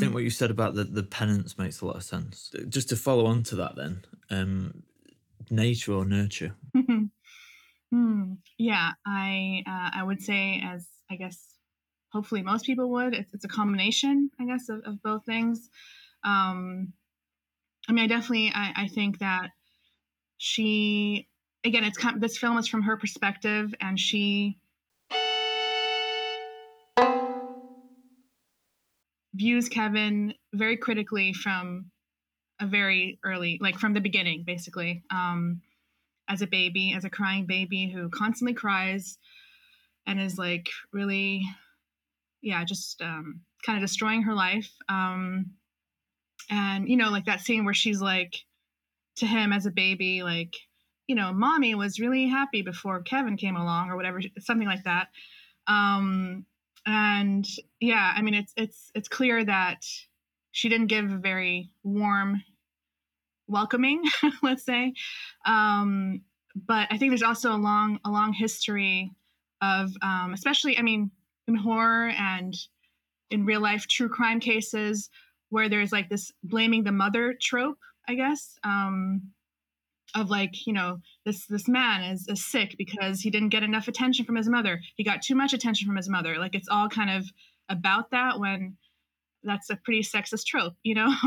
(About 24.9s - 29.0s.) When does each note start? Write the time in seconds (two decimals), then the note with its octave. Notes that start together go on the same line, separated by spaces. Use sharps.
25.11 A4 F#5
26.97 B3 C4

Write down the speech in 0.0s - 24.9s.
i think what you said about the, the penance makes a lot of sense just to follow on to that then um, nature or nurture Hmm. Yeah, I uh, I would say as I guess hopefully most people would. It's, it's a combination, I guess, of, of both things. Um, I mean, I definitely I, I think that she again, it's kind of, this film is from her perspective, and she